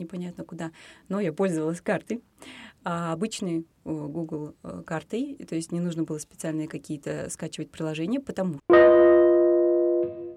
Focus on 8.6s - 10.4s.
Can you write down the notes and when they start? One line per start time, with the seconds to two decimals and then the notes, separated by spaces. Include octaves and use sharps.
8.70 F4 B4 D#5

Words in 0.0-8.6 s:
непонятно куда, но я пользовалась картой, а обычной Google э, картой, то есть не нужно было специальные какие-то скачивать приложения, потому